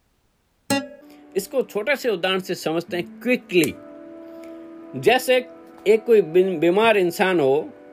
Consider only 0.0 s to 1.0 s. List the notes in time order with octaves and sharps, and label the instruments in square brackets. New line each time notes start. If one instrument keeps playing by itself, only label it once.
[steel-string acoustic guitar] C#4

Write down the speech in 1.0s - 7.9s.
इसको छोटे से उदाहरण से समझते हैं क्विकली जैसे एक कोई बीमार इंसान हो